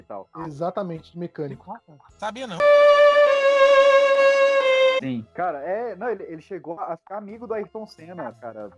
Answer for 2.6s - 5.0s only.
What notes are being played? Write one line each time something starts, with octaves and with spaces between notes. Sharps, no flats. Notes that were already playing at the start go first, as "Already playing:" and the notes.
Already playing: D5
C#5
C#5
C5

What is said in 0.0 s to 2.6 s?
tal. Exatamente, de mecânico. Sabia não.